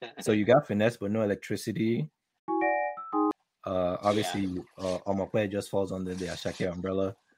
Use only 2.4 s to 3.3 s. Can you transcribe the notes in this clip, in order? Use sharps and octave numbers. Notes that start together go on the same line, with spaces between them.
E4 F#4 G#5 C#6
D5 F#5 G#5 A#6 D7
E6
D#4 G#4 G5 G#5 C6 D#6